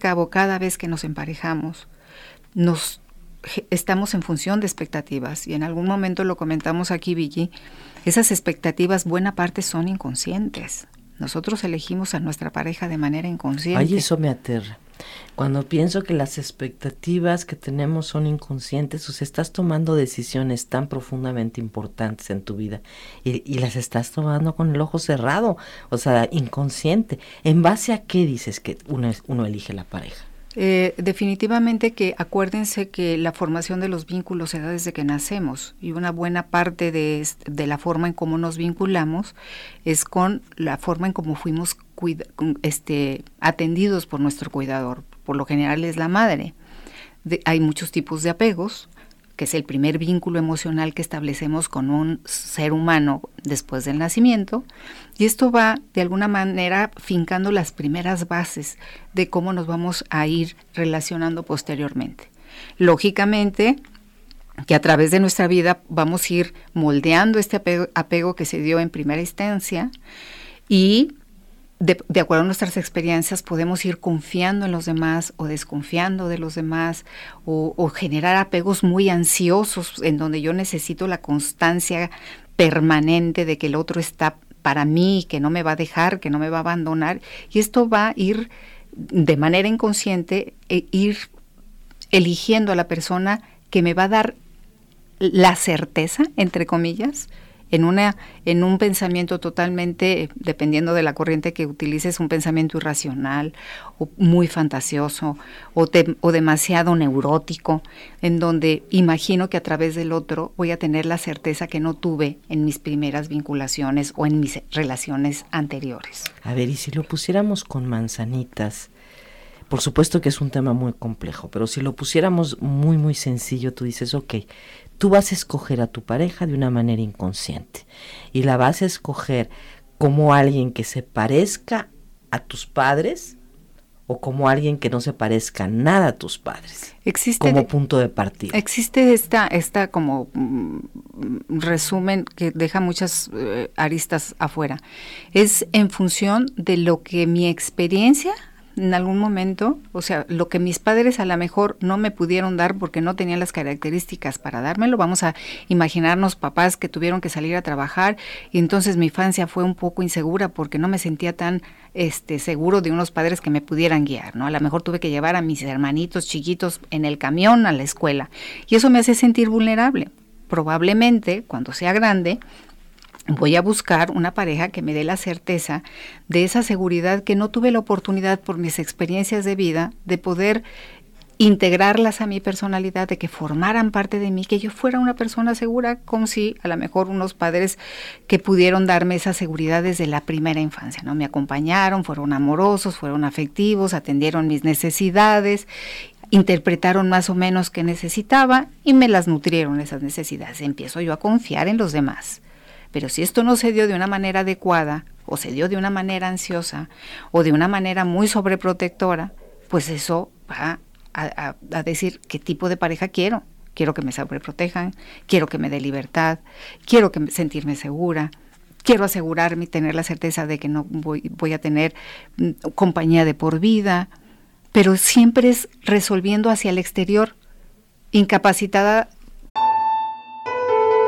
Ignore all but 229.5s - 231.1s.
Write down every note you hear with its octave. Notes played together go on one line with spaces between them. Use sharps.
A5
B4
A4
B4